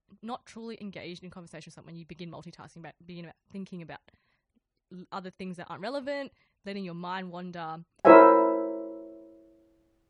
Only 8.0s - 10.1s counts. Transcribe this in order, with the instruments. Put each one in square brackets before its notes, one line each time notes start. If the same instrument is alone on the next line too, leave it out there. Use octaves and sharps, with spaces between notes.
[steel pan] E4 A#4 C5 C#5 E5 G#5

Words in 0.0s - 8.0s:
not truly engaged in conversation with someone, you begin multitasking, about begin about thinking about other things that aren't relevant, letting your mind wander.